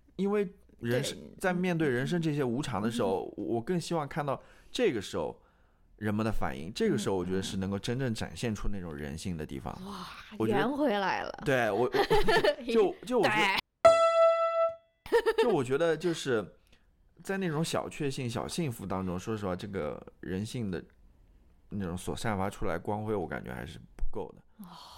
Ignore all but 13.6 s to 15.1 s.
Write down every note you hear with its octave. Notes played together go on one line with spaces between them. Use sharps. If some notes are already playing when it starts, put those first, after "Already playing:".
E5